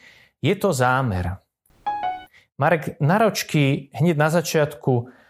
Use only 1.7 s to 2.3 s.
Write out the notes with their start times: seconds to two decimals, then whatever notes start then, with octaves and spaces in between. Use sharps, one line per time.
1.86 G#5
2.03 F#5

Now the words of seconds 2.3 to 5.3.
Marek naročky hneď na začiatku